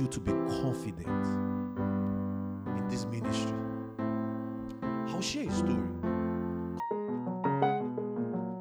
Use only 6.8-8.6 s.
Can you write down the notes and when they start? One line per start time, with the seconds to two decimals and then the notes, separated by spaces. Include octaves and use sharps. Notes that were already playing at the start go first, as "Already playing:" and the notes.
Already playing: A#5
6.91 G#3
7.08 B2
7.26 F#3
7.44 C#3 A#5
7.62 G#3 F#5
7.80 B2
7.97 G#3
8.16 A#2
8.33 F#3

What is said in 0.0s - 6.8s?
you to be confident in this ministry. I'll share a story. A